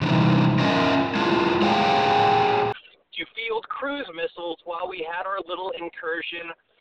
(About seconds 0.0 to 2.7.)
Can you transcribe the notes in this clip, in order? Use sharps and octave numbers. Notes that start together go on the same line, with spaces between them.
C3 E3 G3 D#4
C#4 F4 A#4 D#5 E5 G#5
G#3 E4 F4
G4 G#4 C#5 F5 G5 G#5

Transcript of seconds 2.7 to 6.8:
to field cruise missiles while we had our little incursion